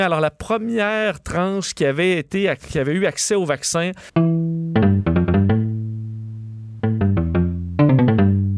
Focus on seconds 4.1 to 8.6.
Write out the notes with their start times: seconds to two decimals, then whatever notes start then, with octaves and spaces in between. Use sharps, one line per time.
4.16 E3
4.76 A2
4.82 G2
5.06 E2
5.16 F2
5.28 F2
5.34 G2
5.49 A2
6.83 A2
7.01 G2
7.17 E2
7.35 F2
7.79 D3
7.89 C3
7.99 B2
8.08 A2
8.18 G2